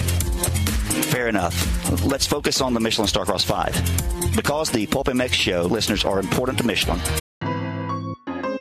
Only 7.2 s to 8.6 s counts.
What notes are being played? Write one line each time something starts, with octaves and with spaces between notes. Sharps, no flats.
G1 G#2 E3 C4 B4
C#6
F2 C#4 F4 G#5
G#3 C4 C#4 C5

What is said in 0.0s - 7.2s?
Fair enough. Let's focus on the Michelin Starcross 5. Because the Pulp MX show listeners are important to Michelin,